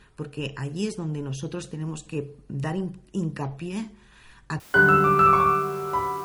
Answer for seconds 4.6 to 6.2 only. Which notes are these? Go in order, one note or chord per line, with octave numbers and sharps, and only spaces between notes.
F#2 D3 G3 F#6
E6
D6
E6
D6
C#6
D6
B5